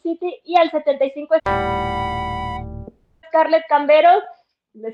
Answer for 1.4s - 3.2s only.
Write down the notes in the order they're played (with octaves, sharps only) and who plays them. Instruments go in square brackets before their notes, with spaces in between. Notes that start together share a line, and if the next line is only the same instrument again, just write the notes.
[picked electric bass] D#1 A2 [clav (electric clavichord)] G3 [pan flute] F#5 [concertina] B5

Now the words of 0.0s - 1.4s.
City, y al 75